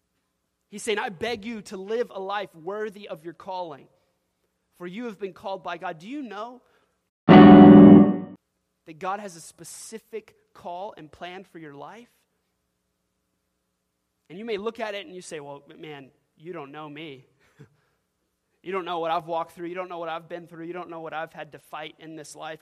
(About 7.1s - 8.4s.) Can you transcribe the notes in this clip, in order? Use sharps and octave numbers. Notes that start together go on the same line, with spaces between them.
E2 G#2 F#3 G3 D4 F#5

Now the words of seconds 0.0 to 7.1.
He's saying, I beg you to live a life worthy of your calling, for you have been called by God. Do you know